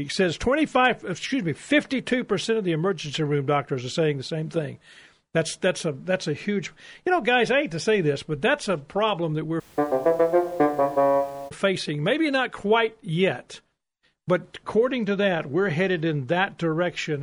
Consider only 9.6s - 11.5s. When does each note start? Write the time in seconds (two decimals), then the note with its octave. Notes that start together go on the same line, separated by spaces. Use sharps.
9.78 D3
9.91 C3
10.05 E3
10.19 E3
10.33 F3
10.60 D3
10.79 C#3
10.97 C#3